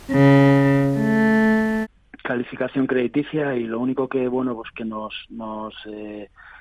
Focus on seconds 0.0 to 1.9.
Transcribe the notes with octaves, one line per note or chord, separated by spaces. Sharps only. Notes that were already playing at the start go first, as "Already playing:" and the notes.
C#3
A3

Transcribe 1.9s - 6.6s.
calificación crediticia y lo único que, bueno, pues que nos, nos eh,